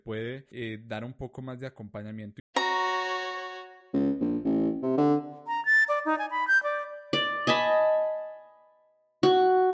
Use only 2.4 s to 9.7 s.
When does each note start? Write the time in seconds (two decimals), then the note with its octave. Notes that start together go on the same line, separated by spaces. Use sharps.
2.56 F#4 C#5 A#5
3.93 C#2
4.21 A#1
4.44 A1
4.83 C3
4.97 D3
5.47 A#5
5.65 A6
5.88 D5
6.05 D#4
6.19 G#5
6.31 B5
6.48 G6
6.63 D5
7.13 D5
7.47 D#5 G#5 A5 B5
9.23 F#4